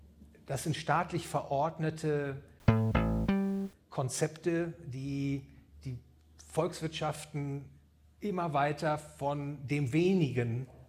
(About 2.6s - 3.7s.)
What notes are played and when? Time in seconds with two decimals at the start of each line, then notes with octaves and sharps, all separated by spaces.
2.68 A2
2.94 A1
3.28 G3